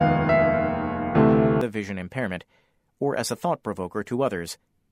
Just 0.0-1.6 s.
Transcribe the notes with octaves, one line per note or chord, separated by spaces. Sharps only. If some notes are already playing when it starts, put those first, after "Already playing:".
Already playing: F1 D#2 D#3 G#3 B3 F5
E5
D2 C3 E3 A3